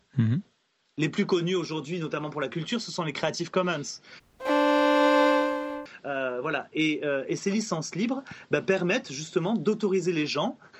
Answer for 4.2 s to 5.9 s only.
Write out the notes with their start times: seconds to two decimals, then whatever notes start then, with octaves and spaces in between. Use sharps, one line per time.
4.43 D4 C5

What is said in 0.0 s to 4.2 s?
Mhm. Les plus connus aujourd'hui, notamment pour la culture, ce sont les Creative Commons.